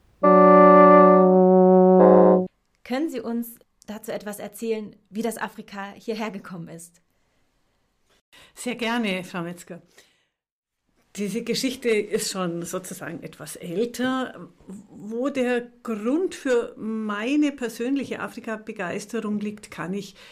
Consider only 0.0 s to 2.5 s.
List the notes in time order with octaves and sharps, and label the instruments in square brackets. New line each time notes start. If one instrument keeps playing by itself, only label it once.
[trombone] F#3 [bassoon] D4
[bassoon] G#2